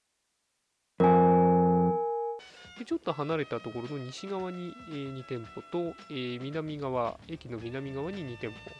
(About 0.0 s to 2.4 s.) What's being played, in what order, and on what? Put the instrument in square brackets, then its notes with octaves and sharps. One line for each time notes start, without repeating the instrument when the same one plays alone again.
[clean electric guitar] F2 [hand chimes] A#4 G#5